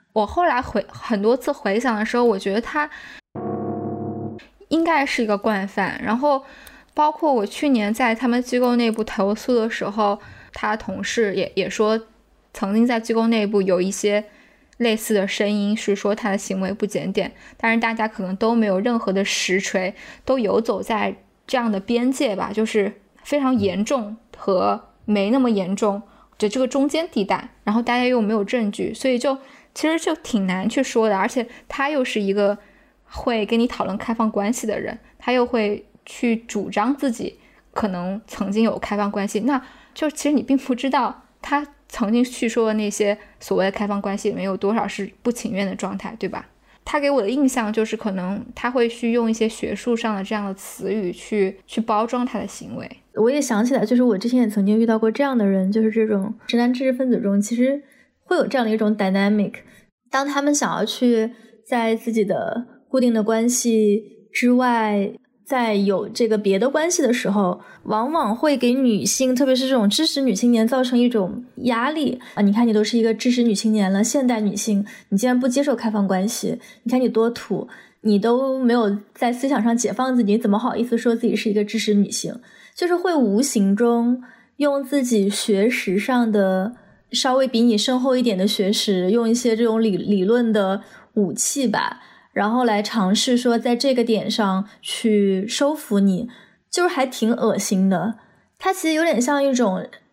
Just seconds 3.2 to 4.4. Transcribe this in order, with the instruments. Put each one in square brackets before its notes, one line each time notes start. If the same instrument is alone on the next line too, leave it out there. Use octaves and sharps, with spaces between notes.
[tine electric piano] G#2 C#3 A3 A#3 F4 F#4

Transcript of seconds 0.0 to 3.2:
我后来回很多次回想的时候，我觉得他